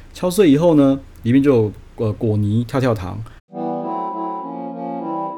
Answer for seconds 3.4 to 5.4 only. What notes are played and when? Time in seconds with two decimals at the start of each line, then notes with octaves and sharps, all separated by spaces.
3.51 E3 G3 B3
3.80 F#3 A3 C4 E4
4.10 F#3 A3 C4 E4
4.40 F3 A#3 C#4
4.69 F3 A#3 C#4
4.98 E3 G3 C4 E4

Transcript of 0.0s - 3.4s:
敲碎以后呢，里面就有呃果泥跳跳糖。